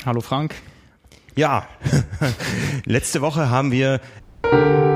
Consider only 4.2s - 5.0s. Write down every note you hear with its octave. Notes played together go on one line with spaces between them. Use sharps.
A#4
D3 G4